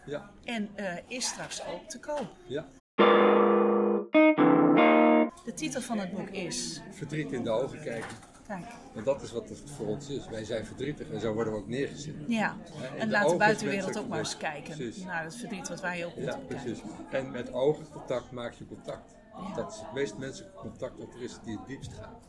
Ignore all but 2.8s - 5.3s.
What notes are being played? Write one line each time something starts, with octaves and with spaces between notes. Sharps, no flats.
G#3 F4 A#4 B4 D5
D#4
F2 D3 E3
A#3 D#4 F4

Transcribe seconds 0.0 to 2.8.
Ja, En eh, is straks ook te koop. ja.